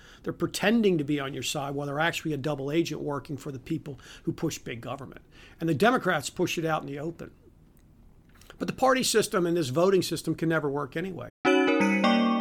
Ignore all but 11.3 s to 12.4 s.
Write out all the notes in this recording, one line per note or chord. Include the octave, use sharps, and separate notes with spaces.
C#4 D#4 F#4 C#5 D7 F#7
D#4 A#4 C#5
G3 B6 C#7 D#7
A#3 D5 G5 C#6 D6 G7